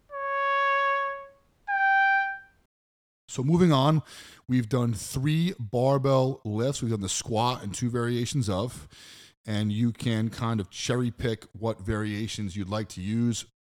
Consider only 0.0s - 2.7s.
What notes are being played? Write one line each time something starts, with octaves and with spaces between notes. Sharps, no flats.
C#5
G5